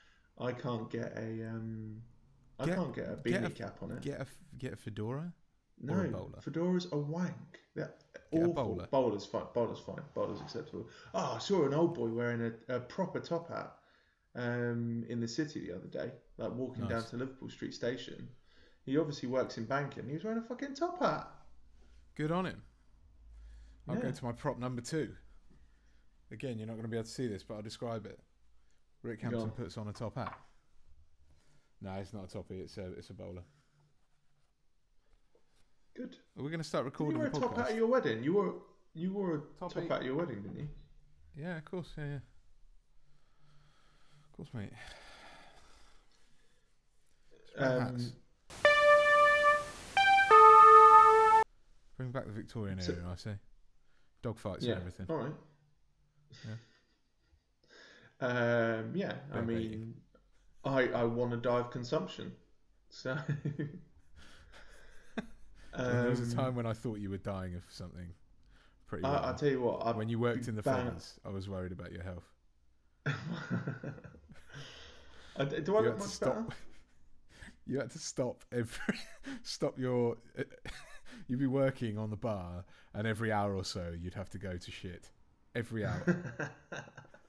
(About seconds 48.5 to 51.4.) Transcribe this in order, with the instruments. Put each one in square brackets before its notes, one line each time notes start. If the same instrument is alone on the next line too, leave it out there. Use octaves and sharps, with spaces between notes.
[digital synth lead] D5
G5
[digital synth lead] A4 [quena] D#6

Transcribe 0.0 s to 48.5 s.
I can't get a um, I Get- can't get a beanie get a- cap on it. Get a get a fedora. No, Or a bowler. fedoras are wank. They're Get a awful. bowler. Bowler's fine. Bowler's fine. Bowler's acceptable. Oh, I saw an old boy wearing a, a proper top hat um, in the city the other day, like walking down to Liverpool Street Station. He obviously works in banking. He was wearing a fucking top hat. Good on him. I'll Yeah. go to my prop number two. Again, you're not going to be able to see this, but I'll describe it. Rick Hampton puts on a top hat. No, it's not a toppy. It's a it's a bowler. Good. Are we going to start you recording wear the a top hat podcast? at your wedding? You wore you wore a Top top, at your wedding, didn't you? Yeah, of course. Yeah, yeah. Of course, mate. Wear Um.